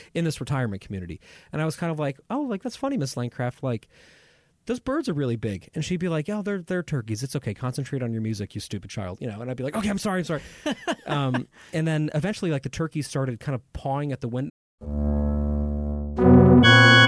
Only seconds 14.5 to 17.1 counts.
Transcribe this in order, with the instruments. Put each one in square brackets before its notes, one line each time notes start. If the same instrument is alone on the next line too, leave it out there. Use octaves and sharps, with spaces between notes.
[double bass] D2
[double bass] F2 C3 [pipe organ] F#3 [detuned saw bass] B3
[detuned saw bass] A#2 [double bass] B3 C4 [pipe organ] C#6 F#6 G#6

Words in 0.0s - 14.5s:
in this retirement community, and I was kind of like, "Oh, like that's funny, Miss Langcraft. Like, those birds are really big. And she'd be like, oh, they're, they're turkeys. It's okay. Concentrate on your music, you stupid child. You know, and I'd be like, okay, I'm sorry, I'm sorry. um, and then eventually, like, the turkeys started kind of pawing at the window.